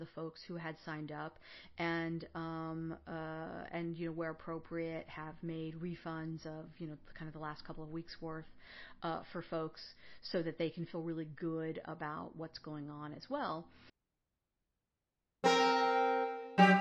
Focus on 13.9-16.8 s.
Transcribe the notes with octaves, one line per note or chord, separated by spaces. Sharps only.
C4 A#4
F#3 G4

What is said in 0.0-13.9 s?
the folks who had signed up, and um, uh, and you know where appropriate, have made refunds of you know kind of the last couple of weeks worth uh, for folks, so that they can feel really good about what's going on as well.